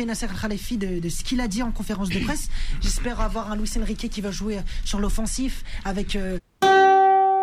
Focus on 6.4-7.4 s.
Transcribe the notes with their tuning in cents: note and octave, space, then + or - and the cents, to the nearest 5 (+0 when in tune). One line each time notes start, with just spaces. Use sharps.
G4 -30